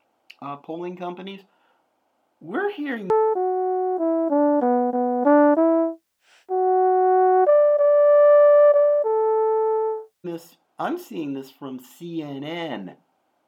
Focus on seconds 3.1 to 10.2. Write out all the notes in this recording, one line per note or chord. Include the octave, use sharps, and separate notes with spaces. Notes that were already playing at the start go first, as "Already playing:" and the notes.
Already playing: A4
F#4
E4
D4
B3
B3
D4
E4
F#4
D5
D5
D5
A4